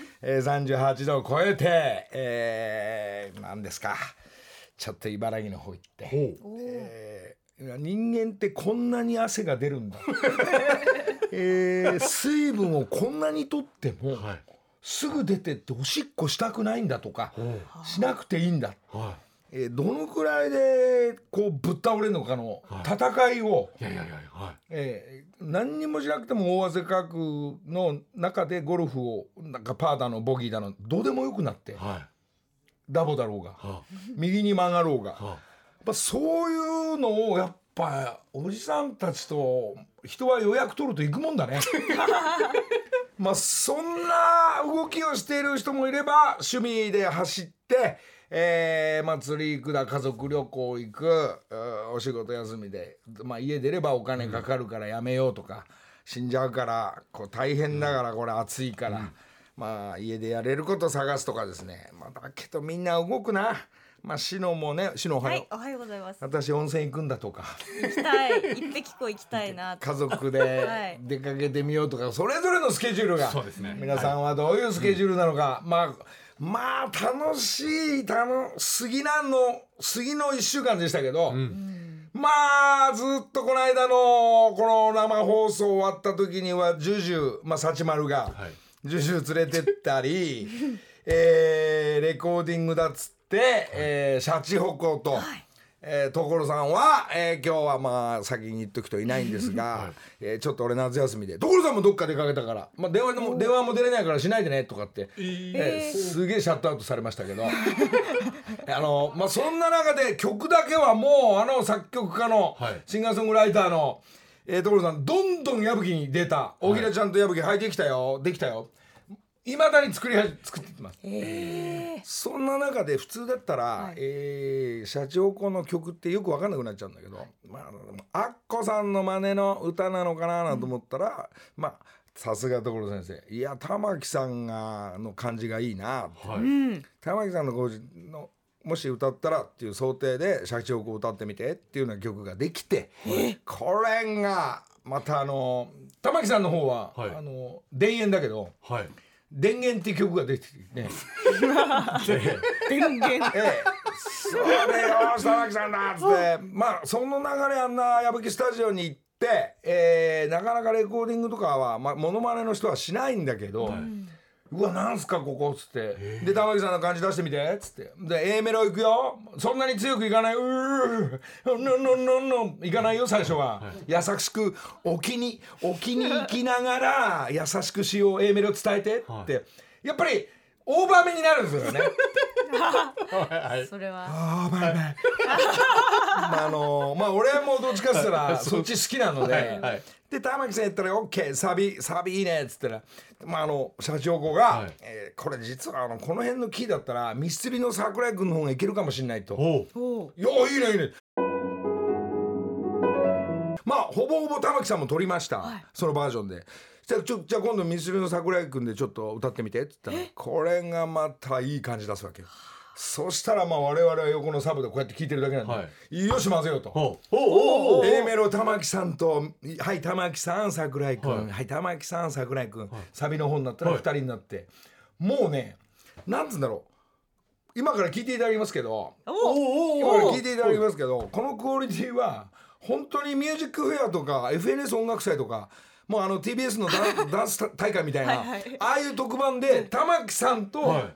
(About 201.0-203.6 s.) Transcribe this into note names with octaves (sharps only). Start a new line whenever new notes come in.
F#2 B4
F#2
F#2 G#4
G#4
G#1 F#4
G#1 G#4
F#2
G#1
F#4
G#4
F#2 B4
C#5
F#1 E5
E3